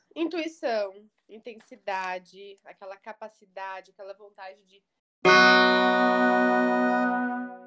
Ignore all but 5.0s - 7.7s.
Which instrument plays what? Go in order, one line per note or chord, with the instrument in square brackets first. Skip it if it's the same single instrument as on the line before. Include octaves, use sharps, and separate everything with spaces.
[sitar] F#3 [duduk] B3 [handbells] F#4 F#6 [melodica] D#5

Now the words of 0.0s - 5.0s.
intuição, intensidade, aquela capacidade, aquela vontade de